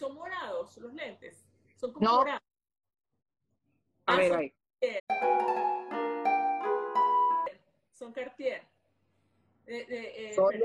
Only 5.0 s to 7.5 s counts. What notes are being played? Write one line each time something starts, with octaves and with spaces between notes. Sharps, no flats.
G5
C#4 F#4 B4 G#5
A#5
A5
G#5
D4 F4 A#4
G5
F4 G#4 B4
B5
E4